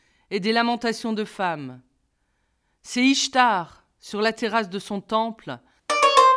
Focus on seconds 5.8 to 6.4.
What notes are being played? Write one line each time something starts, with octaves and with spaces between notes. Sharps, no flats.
D5
C#5
C5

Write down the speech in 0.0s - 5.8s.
et des lamentations de femmes. C'est Ishtar, sur la terrasse de son temple,